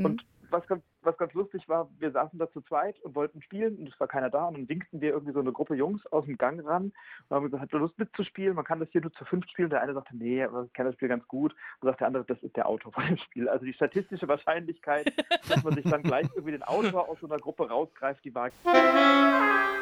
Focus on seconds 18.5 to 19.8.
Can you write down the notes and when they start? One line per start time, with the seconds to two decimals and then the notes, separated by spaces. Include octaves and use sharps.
18.66 F4
18.74 C4 E4 E5
18.93 C#4 E5
19.23 E5
19.32 C5
19.41 G#4
19.51 G4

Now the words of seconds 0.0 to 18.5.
Und was ganz, was ganz lustig war, wir saßen da zu zweit und wollten spielen und es war keiner da und dann winkten wir irgendwie so eine Gruppe Jungs aus dem Gang ran und haben gesagt, hat du Lust mitzuspielen? Man kann das hier nur zu fünf spielen. Der eine sagte, nee, aber ich kenne das Spiel ganz gut. Und sagt der andere, das ist der Autor von dem Spiel. Also die statistische Wahrscheinlichkeit, dass man sich dann gleich irgendwie den Autor aus so einer Gruppe rausgreift, die war